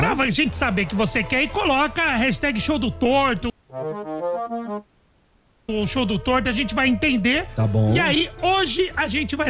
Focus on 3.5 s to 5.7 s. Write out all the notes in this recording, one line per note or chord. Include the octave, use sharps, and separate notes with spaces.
C3
D#3
G#3
D#3
F3
A#3
A#3
G#3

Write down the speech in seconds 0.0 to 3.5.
pra gente saber que você quer e coloca a hashtag show do torto